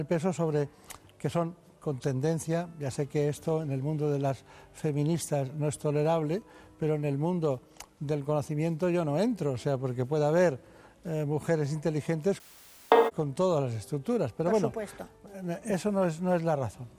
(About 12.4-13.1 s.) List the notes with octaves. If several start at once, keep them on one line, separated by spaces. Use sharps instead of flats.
A#3